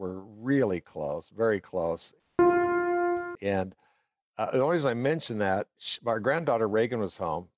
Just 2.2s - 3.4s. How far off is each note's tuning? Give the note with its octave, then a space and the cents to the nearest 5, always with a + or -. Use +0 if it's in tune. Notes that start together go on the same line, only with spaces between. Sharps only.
F4 +5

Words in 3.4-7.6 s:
And uh, the only reason I mention that, she, our granddaughter Reagan was home.